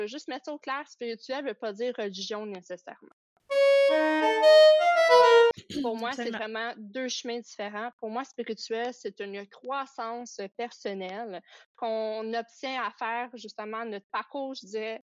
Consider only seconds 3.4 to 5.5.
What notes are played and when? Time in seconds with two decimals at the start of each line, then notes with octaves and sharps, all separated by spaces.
3.51 C#5
3.90 D#4
4.22 A4
4.42 D#5
4.80 F5
4.95 E5
5.10 B4
5.23 A#4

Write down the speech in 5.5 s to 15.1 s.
Pour moi, c'est vraiment deux chemins différents. Pour moi, spirituel, c'est une croissance personnelle qu'on obtient à faire justement notre parcours, je dirais,